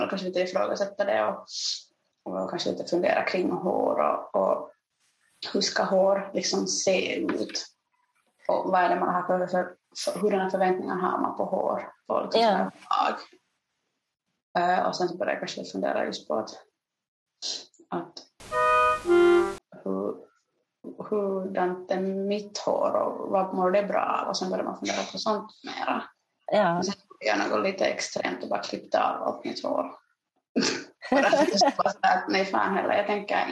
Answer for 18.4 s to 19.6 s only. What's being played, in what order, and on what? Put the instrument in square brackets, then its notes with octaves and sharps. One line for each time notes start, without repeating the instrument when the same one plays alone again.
[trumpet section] B4 D#5
[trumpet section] G3 G4 [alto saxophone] F4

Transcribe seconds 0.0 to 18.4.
man kanske lite ifrågasätta det och, och kanske lite fundera kring hår och, och hur ska hår liksom se ut? Och vad är det man har för, för, för hurdana förväntningar har man på hår? På liksom yeah. Uh, och sen började jag kanske fundera just på att, att